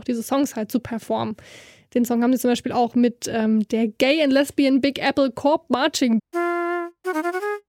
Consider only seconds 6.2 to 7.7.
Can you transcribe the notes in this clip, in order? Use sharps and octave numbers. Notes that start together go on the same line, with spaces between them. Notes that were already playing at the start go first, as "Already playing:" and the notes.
F4
F#4
D#4
F4
F#4
G#4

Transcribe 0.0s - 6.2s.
diese Songs halt zu performen. Den Song haben sie zum Beispiel auch mit ähm, der Gay and Lesbian Big Apple Corp Marching